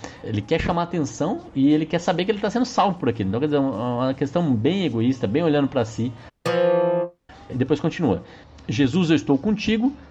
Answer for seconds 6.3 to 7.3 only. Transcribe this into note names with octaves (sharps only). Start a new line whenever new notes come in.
E3 F3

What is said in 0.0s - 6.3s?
Ele quer chamar atenção e ele quer saber que ele está sendo salvo por aquilo. Então, quer dizer, uma questão bem egoísta, bem olhando para si.